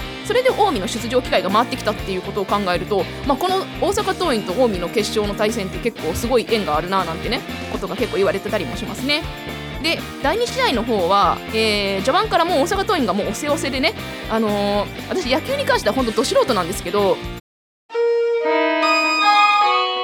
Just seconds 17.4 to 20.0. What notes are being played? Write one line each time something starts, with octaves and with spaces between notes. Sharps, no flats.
A#4
D#4 E4
D#6
G#5 C6
F#4 B4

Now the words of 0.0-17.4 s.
それで近江の出場機会が回ってきたっていうことを考えると、まあ、この大阪桐蔭と近江の決勝の対戦って結構すごい縁があるななんてねことが結構言われてたりもしますね。で第2試合の方は、えー序盤からもう大阪桐蔭がもう押せ押せでね、あのー私野球に関しては本当ど素人なんですけど